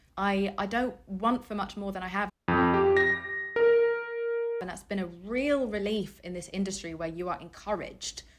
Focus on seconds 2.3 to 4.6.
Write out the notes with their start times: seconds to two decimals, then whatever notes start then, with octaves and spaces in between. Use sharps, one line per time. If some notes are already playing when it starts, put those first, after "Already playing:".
2.48 F2
2.74 G4
2.97 A#6
3.56 A#4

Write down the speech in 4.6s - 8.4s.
And that's been a real relief in this industry where you are encouraged